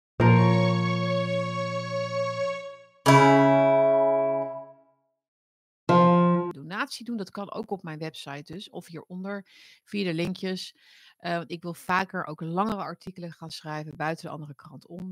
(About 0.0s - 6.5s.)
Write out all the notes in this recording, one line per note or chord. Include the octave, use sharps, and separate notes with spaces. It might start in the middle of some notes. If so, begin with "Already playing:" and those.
A#2 F3 A#4 C#5 C#6
C#3 E4
F3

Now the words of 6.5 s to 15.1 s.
donatie doen. Dat kan ook op mijn website dus. Of hieronder via de linkjes. Want ik wil vaker ook langere artikelen gaan schrijven buiten de andere krant om.